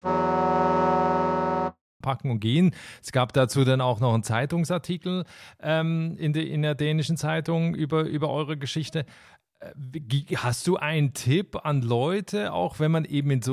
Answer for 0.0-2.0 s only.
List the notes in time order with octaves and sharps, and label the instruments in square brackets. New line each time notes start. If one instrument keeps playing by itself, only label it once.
[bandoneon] E2 F#3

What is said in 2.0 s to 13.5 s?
packen und gehen. Es gab dazu dann auch noch einen Zeitungsartikel ähm, in, de, in der dänischen Zeitung über, über eure Geschichte. Hast du einen Tipp an Leute, auch wenn man eben in so